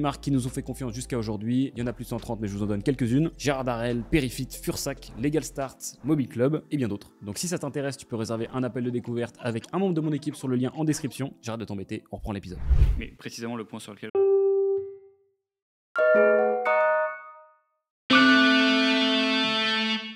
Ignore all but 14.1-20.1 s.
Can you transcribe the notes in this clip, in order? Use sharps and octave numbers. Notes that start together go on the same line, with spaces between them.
G4
B4 D#5 C#6 F6
A3 G#4 B4
F#5
D#5 A#5 C#6 D#6 F#6 C#7
D#6
A3 C4 D6 F#6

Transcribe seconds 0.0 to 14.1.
marques qui nous ont fait confiance jusqu'à aujourd'hui, il y en a plus de 130 mais je vous en donne quelques-unes. Gérard Darrel, Perifit, Fursac, Legal Start, Mobile Club et bien d'autres. Donc si ça t'intéresse, tu peux réserver un appel de découverte avec un membre de mon équipe sur le lien en description. J'arrête de t'embêter, on reprend l'épisode. Mais précisément, le point sur lequel